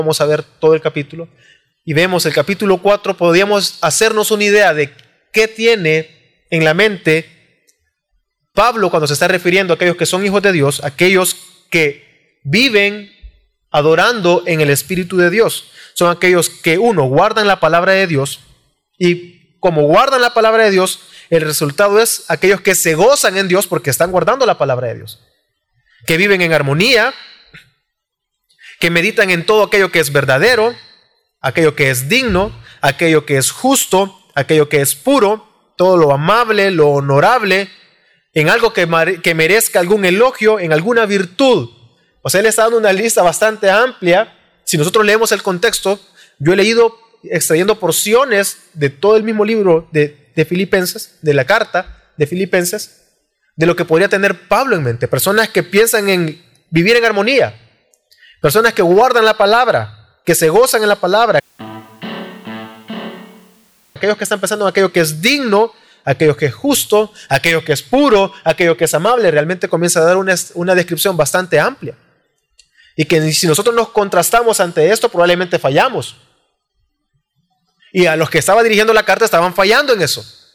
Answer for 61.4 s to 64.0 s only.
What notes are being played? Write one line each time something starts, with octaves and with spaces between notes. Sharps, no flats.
A2
F#3 A3
A2
F#3 A3